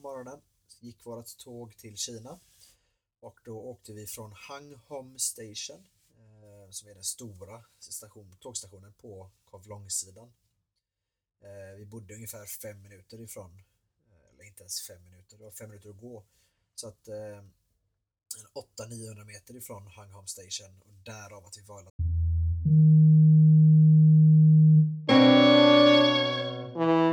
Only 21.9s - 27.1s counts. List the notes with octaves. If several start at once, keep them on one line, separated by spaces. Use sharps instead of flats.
E2
D#3
B2 C4 D4 C#5
E3